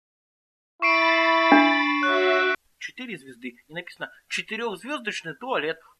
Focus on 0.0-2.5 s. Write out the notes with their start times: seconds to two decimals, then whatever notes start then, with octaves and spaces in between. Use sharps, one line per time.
0.82 E4 B5 C#6 A6 C7 D7
1.52 D4
2.03 F#4 C#5 E5 F#6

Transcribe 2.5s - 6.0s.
4 звезды и написано четырехзвездочный туалет,